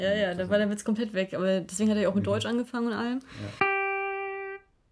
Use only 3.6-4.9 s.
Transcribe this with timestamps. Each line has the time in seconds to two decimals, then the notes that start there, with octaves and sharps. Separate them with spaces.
3.61 G4